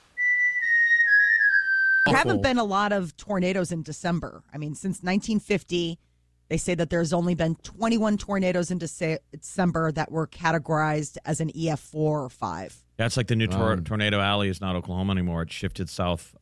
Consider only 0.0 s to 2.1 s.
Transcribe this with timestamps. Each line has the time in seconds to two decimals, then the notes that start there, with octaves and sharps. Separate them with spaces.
0.18 B6
0.61 A#6
1.06 G#6
1.19 A#6
1.30 A6
1.39 G#6
1.50 G6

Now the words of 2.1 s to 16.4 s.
Awful. haven't been a lot of tornadoes in December. I mean, since 1950, they say that there's only been 21 tornadoes in December that were categorized as an EF4 or 5. That's like the new tor- tornado alley is not Oklahoma anymore. It shifted south,